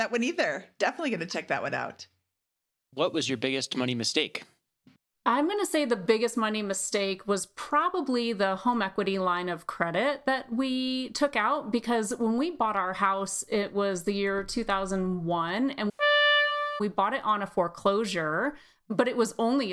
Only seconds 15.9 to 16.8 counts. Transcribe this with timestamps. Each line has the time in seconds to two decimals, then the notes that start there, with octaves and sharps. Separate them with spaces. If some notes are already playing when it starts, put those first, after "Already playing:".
16.01 D5